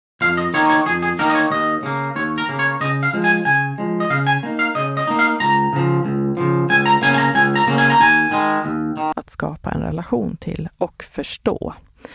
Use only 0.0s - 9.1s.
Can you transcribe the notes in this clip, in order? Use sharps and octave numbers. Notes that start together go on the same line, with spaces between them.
F2 F5
D#5
D#3 A#3 D#4 C#5
C#5
F2 G#4
G#4
D#3 A#3 D#4 A#4
D#5
C#5
D#2 D#5
C#3 A#3
D#2 C#5
A#4
C#3 A#3
C#5
C#3 D#5
F5
F3 G#3
G#5
C#3 G#5
F3 G#3
D#5
C#3 F5
G#5
A#3 D#4
F5
C#3 D#5
D#5
A#3 D#4
F5
C#2 A#5
C#3 F3
C#2
C#3 F3
C#2 G#5
A#5
C#3 A#3 C#4 G#5
G#5
A#5
C#2 G#5
A#5
C#3 A#3 C#4
G#5
A#5
D#2 G#5
D#3 G#3
D#2
D#3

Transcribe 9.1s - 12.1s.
att skapa en relation till och förstå.